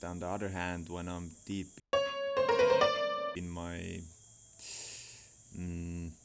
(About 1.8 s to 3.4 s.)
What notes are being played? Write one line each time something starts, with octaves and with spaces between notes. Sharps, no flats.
C#5
C5
A#4
B4
C5
D5